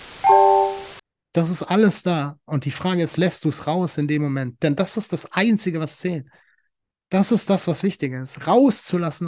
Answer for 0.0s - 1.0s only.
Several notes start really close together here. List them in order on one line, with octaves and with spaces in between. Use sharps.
G5 A5 G4 D5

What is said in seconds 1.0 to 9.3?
Das ist alles da. Und die Frage ist, lässt du es raus in dem Moment? Denn das ist das Einzige, was zählt. Das ist das, was wichtig ist. Rauszulassen,